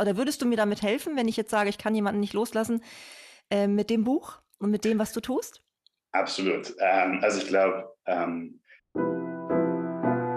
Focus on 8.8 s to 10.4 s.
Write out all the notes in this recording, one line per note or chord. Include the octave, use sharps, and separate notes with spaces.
C3 F3 B3 E4 B4
C3 F3 B3 E4 B4
B2 B3 F4